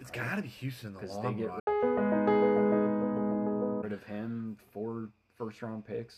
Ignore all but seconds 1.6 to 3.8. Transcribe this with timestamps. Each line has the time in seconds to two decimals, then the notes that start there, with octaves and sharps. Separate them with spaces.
1.67 G#4
1.83 B3
1.97 G#3
2.12 D#4
2.27 G#4
2.42 B3
2.56 G#3
2.72 D#4
2.87 G#4
3.02 B3
3.17 G#3
3.32 D#4
3.46 G#4
3.61 B3